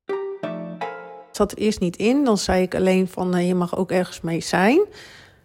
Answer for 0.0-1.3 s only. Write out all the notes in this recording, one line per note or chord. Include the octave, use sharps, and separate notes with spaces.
G4 A#5
F3 A3 D#4 D5 E5
A4 A#4 C5 F5 G#5 B5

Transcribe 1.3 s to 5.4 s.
zat er eerst niet in. Dan zei ik alleen van uh, je mag ook ergens mee zijn.